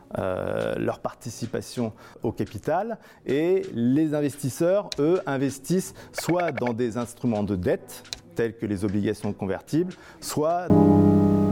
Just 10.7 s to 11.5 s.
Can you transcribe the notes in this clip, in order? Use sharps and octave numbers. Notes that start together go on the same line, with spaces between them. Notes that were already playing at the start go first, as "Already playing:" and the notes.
Already playing: G2 E3 G#3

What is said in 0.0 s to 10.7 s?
euh, leur participation au capital et les investisseurs, eux, investissent soit dans des instruments de dette tels que les obligations convertibles, soit